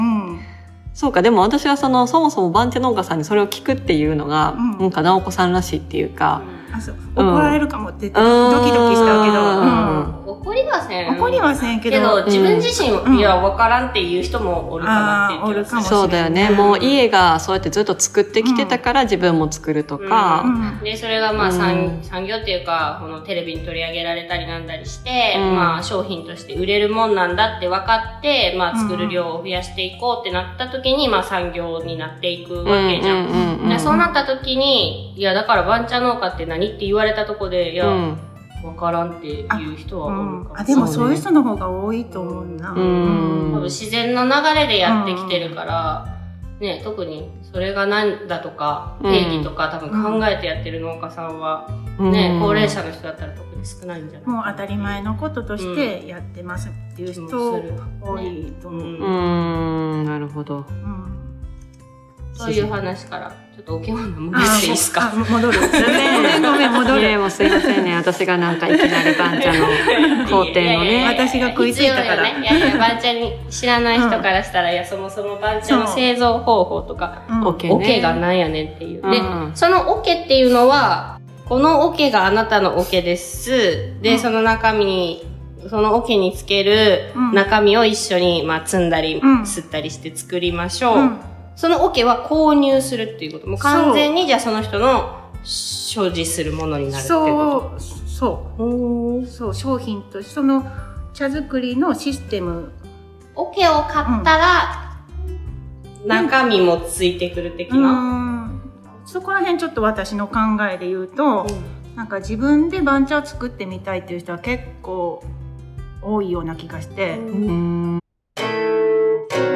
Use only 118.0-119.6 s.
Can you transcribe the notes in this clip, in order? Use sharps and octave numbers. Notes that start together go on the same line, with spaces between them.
D#3 A3 E4 A4
D#3 F#3 C4 F#4